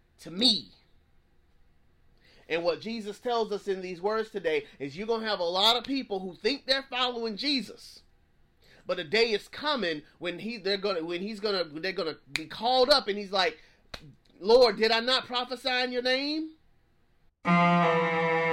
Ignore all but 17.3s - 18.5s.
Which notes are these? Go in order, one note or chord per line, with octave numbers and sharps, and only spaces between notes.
F3
E3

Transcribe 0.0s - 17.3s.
to me. And what Jesus tells us in these words today is you're gonna have a lot of people who think they're following Jesus. But a day is coming when he they're gonna when he's gonna they're gonna be called up and he's like, Lord, did I not prophesy in your name?